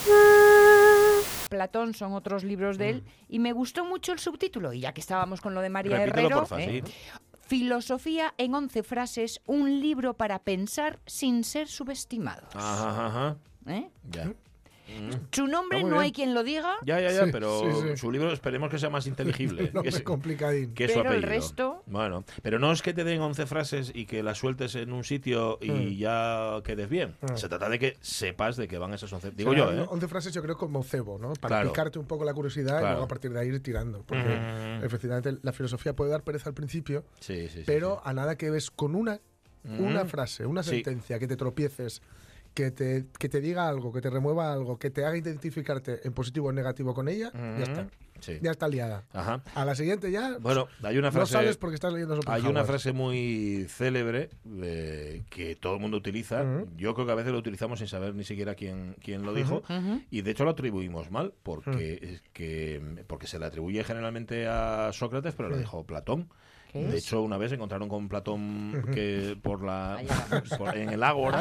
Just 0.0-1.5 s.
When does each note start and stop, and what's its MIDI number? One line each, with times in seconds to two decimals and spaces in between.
0.07 1.18 68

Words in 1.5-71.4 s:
a Platón, son otros libros de él. Y me gustó mucho el subtítulo. Y ya que estábamos con lo de María Repítelo, Herrero. porfa, ¿eh? sí. Filosofía en 11 frases, un libro para pensar sin ser subestimados. Ajá, ajá. ¿Eh? Ya. Su nombre no hay quien lo diga, Ya, ya, ya, Sí, pero sí, sí. su libro esperemos que sea más inteligible. No que, es- complicadín. que su Pero el apellido. resto- Bueno, pero no es que te den 11 frases y que las sueltes en un sitio y Mm. ya quedes bien. Se trata de que sepas de que van esas 11. O Digo sea, yo, ¿eh? 11 frases yo creo como cebo, ¿no? Para Claro. picarte un poco la curiosidad y Claro. luego a partir de ahí ir tirando. Porque Mm. efectivamente la filosofía puede dar pereza al principio, Sí, sí, sí. pero sí. a nada que ves con una, una Mm. frase, una Sí. sentencia, que te tropieces, que te, que te diga algo, que te remueva algo, que te haga identificarte en positivo o en negativo con ella, ya está. Sí. Ya está liada. Ajá. A la siguiente ya Bueno, hay una no frase. sales porque estás leyendo Hay una frase muy célebre eh, que todo el mundo utiliza. Yo creo que a veces lo utilizamos sin saber ni siquiera quién, quién lo dijo. Y de hecho lo atribuimos mal porque, es que, porque se le atribuye generalmente a Sócrates, pero lo dijo Platón. ¿Qué De es? hecho, una vez se encontraron con Platón que por la por- en el Ágora.